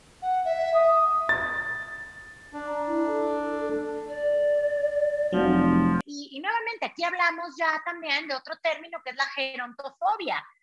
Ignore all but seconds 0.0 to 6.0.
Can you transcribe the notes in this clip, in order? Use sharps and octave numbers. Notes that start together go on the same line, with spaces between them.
F#5
E5
D#6
A6
D4
A#5
E4
A4
D5
F1 F3 F#3